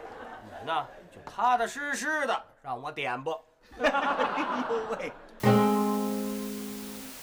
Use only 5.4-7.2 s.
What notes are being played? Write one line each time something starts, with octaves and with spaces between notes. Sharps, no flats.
G#3 C4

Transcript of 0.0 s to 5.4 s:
你们呢就踏踏实实的让我点拨。哎呦喂，